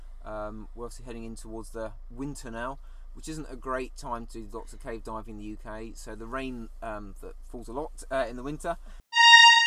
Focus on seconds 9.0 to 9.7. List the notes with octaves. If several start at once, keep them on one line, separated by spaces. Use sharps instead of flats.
A#5